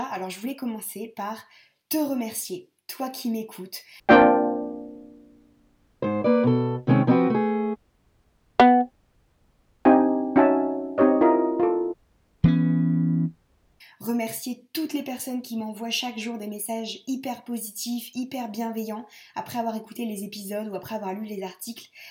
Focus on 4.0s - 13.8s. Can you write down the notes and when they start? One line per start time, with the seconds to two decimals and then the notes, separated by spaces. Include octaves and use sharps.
4.09 A#3 C4 D4 F4 D5 G5
6.02 G#2 C5
6.24 A#3 B4 D5
6.43 B2 A4
6.87 C3 D#3 G#3 C4 C#4
7.07 F3 C4 D#4 E4 F#4 B4
7.30 A3 G#4
8.60 B3
9.85 C4 D4 D#4 G4 G5 G#5
10.36 C#4 D#4 F#4 E5 G#5 A5
10.98 C4 D#4 G4 C#5 D#5
11.21 E4 F4 A#4 D#5
11.60 F4 A4
12.44 E3 B3 C#4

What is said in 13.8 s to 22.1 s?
remercier toutes les personnes qui m'envoient chaque jour des messages hyper positifs, hyper bienveillants, après avoir écouté les épisodes ou après avoir lu les articles.